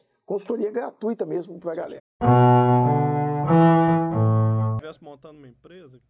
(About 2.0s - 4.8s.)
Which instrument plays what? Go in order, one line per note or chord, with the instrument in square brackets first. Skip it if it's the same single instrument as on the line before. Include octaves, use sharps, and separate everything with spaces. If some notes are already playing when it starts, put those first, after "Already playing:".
[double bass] B2
D3
E3
A2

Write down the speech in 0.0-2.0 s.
consultoria gratuita mesmo para a Se eu galera.